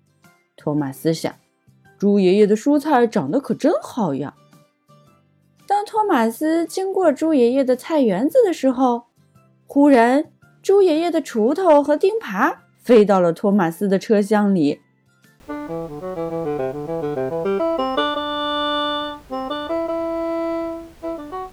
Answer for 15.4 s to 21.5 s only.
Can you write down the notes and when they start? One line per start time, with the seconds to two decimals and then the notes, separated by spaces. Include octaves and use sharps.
15.49 D4
15.68 E3
15.87 D3
16.01 F#3
16.16 E3
16.30 E3
16.45 D3
16.59 C3
16.73 D3
16.87 E3
17.02 D3
17.16 C3
17.31 E3
17.45 G3
17.59 E4
17.78 C4
17.97 D4
18.16 D4
19.31 C4
19.50 D4
19.69 E4
19.88 E4
21.03 E4
21.18 D4
21.32 F#4